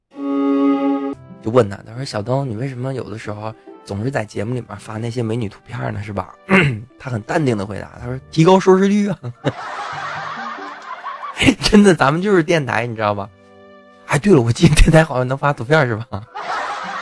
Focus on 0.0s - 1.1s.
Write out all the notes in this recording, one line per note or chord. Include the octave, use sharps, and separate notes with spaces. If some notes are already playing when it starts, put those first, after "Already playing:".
C#4 G#4